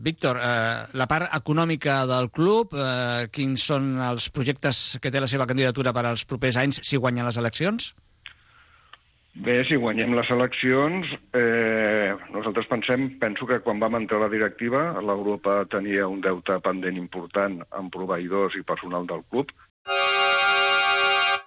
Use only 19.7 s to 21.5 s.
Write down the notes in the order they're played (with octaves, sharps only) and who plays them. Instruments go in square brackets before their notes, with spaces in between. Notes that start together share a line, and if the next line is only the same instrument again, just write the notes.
[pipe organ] G4 C#5 F5 G5 D#6 F6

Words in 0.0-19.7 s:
Víctor, eh, la part econòmica del club, eh, quins són els projectes que té la seva candidatura per als propers anys si guanyen les eleccions? Bé, si guanyem les eleccions, eh, nosaltres pensem, penso que quan vam entrar a la directiva, l'Europa tenia un deute pendent important amb proveïdors i personal del club,